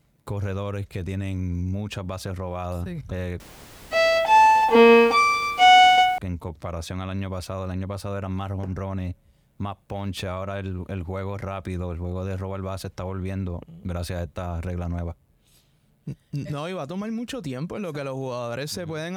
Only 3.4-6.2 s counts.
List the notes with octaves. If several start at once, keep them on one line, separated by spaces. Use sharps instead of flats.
E5
A5
A#3
D6
F#5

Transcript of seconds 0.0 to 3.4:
corredores que tienen muchas bases robadas eh,